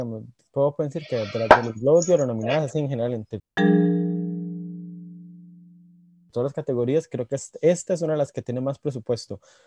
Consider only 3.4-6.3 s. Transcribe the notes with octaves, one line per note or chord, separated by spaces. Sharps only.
F3 G3 D4 G#4 A#4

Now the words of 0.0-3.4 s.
puedo decir que de, las- de los Globos de Oro nominadas así en general, entre